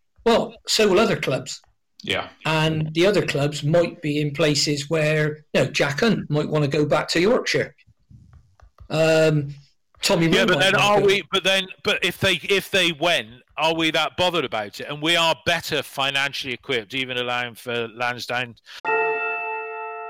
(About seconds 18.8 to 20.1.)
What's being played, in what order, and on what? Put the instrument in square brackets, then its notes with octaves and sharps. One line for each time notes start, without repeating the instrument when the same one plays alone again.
[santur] A4 F5 [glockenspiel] A5 A#6 E7